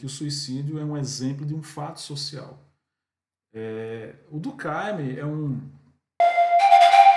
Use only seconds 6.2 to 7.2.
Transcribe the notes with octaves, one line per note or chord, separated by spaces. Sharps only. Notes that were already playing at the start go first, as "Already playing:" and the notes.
Already playing: F5
G5
F5
F5
G5